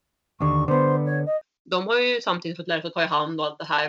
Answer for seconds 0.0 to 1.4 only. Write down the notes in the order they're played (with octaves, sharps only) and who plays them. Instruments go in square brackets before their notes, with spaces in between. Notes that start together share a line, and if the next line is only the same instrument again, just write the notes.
[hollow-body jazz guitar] D#2 D3 [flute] C#6
[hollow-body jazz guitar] D3 B3 [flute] C5
[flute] C#5
D#5